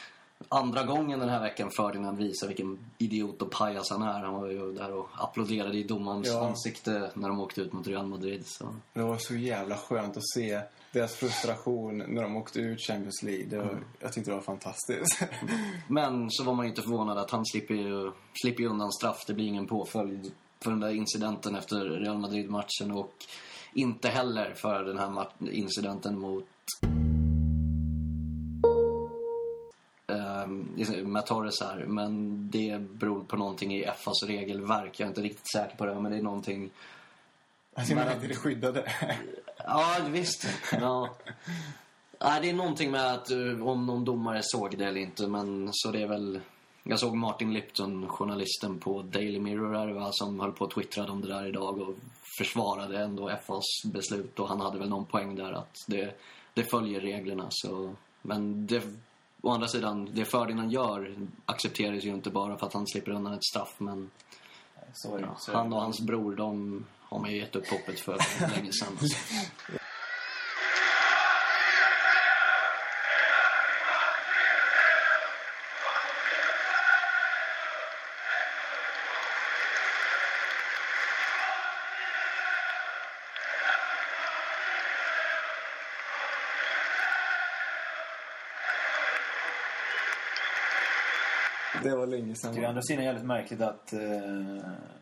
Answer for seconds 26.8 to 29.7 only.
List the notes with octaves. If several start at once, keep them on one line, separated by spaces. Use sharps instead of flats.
D#2
A#4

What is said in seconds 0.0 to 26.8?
andra gången den här veckan Ferdinand visar vilken idiot och pajas han är. Han var ju där och applåderade i domarens Ja. ansikte när de åkte ut mot Real Madrid. Så. Det var så jävla skönt att se deras frustration när de åkte ut Champions League. Det var, Jag tyckte det var fantastiskt. Men så var man ju inte förvånad att han slipper ju, slipper ju undan straff. Det blir ingen påföljd för den där incidenten efter Real Madrid-matchen och inte heller för den här incidenten mot